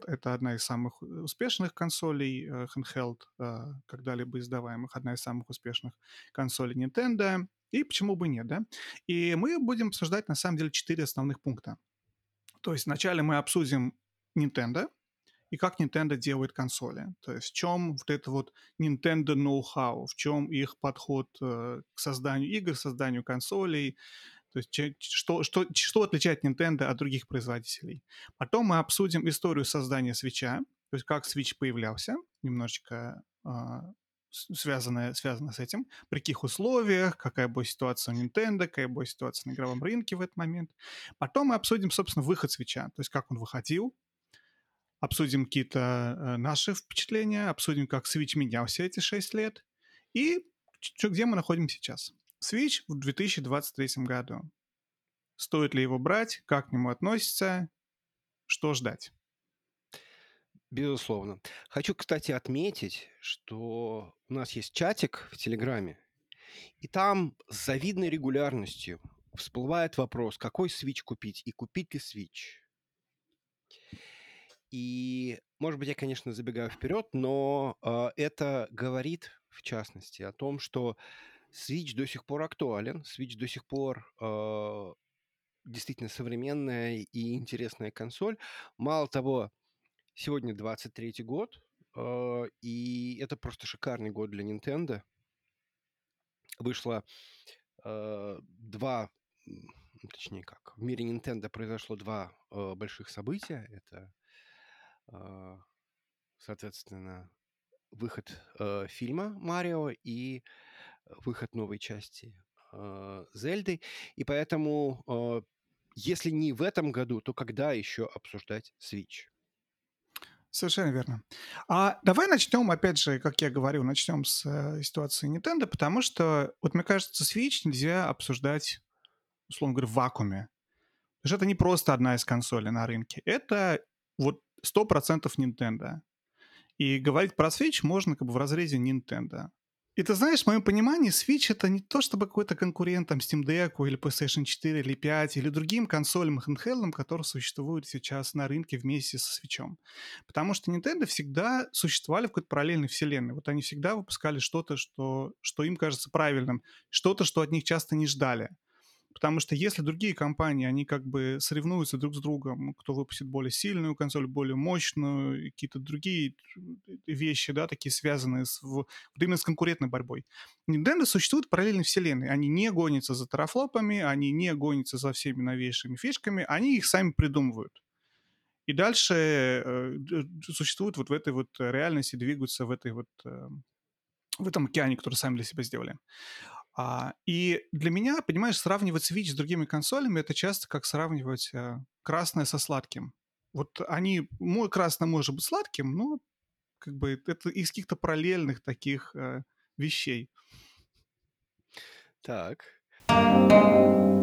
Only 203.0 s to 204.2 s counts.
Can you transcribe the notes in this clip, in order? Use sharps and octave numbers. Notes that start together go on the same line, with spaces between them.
G2 A#3
G3 C4 D#4
G2 G#3
G3 C4 D#4
G2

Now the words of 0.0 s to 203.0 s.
Это одна из самых э, успешных консолей э, handheld, э, когда-либо издаваемых. Одна из самых успешных консолей Nintendo. И почему бы нет, да? И мы будем обсуждать, на самом деле, четыре основных пункта. То есть вначале мы обсудим Nintendo и как Nintendo делает консоли. То есть в чем вот это вот Nintendo know-how, в чем их подход э, к созданию игр, созданию консолей, то есть что, что, что отличает Nintendo от других производителей. Потом мы обсудим историю создания свеча, то есть как Switch появлялся, немножечко а, с- связанное, связано с этим, при каких условиях, какая была ситуация у Nintendo, какая была ситуация на игровом рынке в этот момент. Потом мы обсудим, собственно, выход свеча, то есть как он выходил, обсудим какие-то э, наши впечатления, обсудим, как Switch менялся эти 6 лет, и где мы находимся сейчас? Switch в 2023 году. Стоит ли его брать? Как к нему относится? Что ждать? Безусловно. Хочу, кстати, отметить, что у нас есть чатик в Телеграме, и там с завидной регулярностью всплывает вопрос, какой Switch купить и купить ли Switch. И, может быть, я, конечно, забегаю вперед, но э, это говорит, в частности, о том, что Switch до сих пор актуален, Switch до сих пор э, действительно современная и интересная консоль. Мало того, сегодня 23-й год, э, и это просто шикарный год для Nintendo. Вышло э, два, точнее как, в мире Nintendo произошло два э, больших события. Это, соответственно, выход фильма Марио и выход новой части Зельды. И поэтому, если не в этом году, то когда еще обсуждать Switch? Совершенно верно. А давай начнем, опять же, как я говорю, начнем с э, ситуации Nintendo, потому что, вот мне кажется, Switch нельзя обсуждать, условно говоря, в вакууме. Потому что это не просто одна из консолей на рынке. Это вот 100% Nintendo. И говорить про Switch можно как бы в разрезе Nintendo. И ты знаешь, в моем понимании, Switch это не то чтобы какой-то конкурент там Steam Deck или PlayStation 4 или 5 или другим консолям handheld, которые существуют сейчас на рынке вместе со Switch. Потому что Nintendo всегда существовали в какой-то параллельной вселенной. Вот они всегда выпускали что-то, что, что им кажется правильным, что-то, что от них часто не ждали. Потому что если другие компании, они как бы соревнуются друг с другом, кто выпустит более сильную консоль, более мощную, какие-то другие вещи, да, такие связанные с, вот именно с конкурентной борьбой. Nintendo существует параллельной вселенной. Они не гонятся за тарафлопами, они не гонятся за всеми новейшими фишками, они их сами придумывают. И дальше э, существуют вот в этой вот реальности, двигаются в этой вот э, в этом океане, который сами для себя сделали. А, и для меня, понимаешь, сравнивать Switch с другими консолями это часто как сравнивать а, красное со сладким. Вот они, мой красное может быть сладким, но как бы это из каких-то параллельных таких а, вещей. Так,